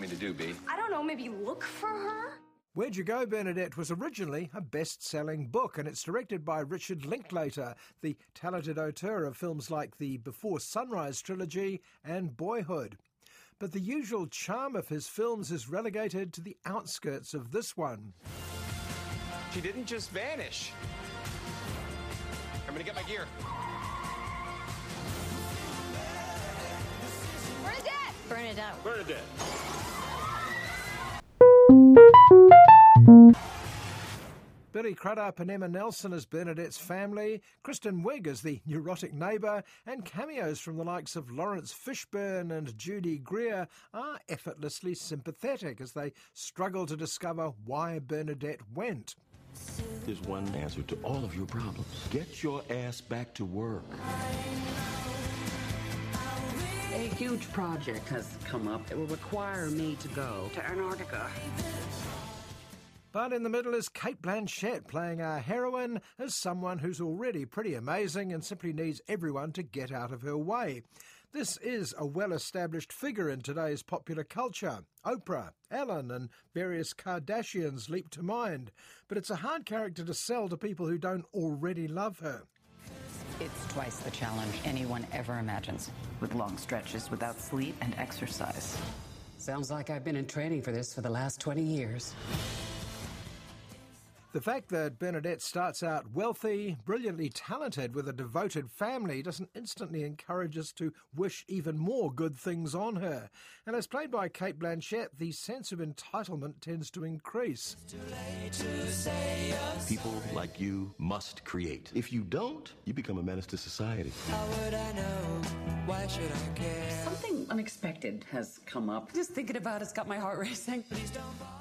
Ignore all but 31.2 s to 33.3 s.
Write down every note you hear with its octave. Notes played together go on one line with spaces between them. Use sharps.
B4
C4
A#4
B5
F#4
F5
A5
A#2
A#3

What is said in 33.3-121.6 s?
Billy Crudup and Emma Nelson as Bernadette's family, Kristen Wiig as the neurotic neighbour, and cameos from the likes of Lawrence Fishburne and Judy Greer are effortlessly sympathetic as they struggle to discover why Bernadette went. There's one answer to all of your problems. Get your ass back to work. A huge project has come up. It will require me to go to Antarctica. But in the middle is Cate Blanchett playing our heroine as someone who's already pretty amazing and simply needs everyone to get out of her way. This is a well established figure in today's popular culture. Oprah, Ellen, and various Kardashians leap to mind, but it's a hard character to sell to people who don't already love her. It's twice the challenge anyone ever imagines, with long stretches without sleep and exercise. Sounds like I've been in training for this for the last 20 years. The fact that Bernadette starts out wealthy, brilliantly talented, with a devoted family doesn't instantly encourage us to wish even more good things on her. And as played by Cate Blanchett, the sense of entitlement tends to increase. People like you must create. If you don't, you become a menace to society. How would I know? Why should I care? Something unexpected has come up. Just thinking about it's got my heart racing.